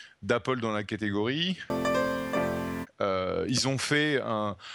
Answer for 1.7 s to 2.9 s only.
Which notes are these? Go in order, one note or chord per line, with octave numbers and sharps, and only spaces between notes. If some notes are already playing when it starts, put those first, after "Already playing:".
Already playing: F2 C3 F3 A3 D5
D5
C5
F2 C3 F3 A3 D5